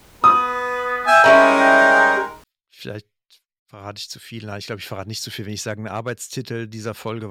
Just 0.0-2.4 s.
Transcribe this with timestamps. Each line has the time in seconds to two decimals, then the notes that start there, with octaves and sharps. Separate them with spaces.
0.24 B3 B4 D#6
1.07 E5 G5 G#5 E6
1.24 G3 G#3 C#4 D#4 E4 A#4
1.60 G5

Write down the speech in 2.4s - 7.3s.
vielleicht verrate ich zu viel. Nein, ich glaube, ich verrate nicht zu viel, wenn ich sage, ein Arbeitstitel dieser Folge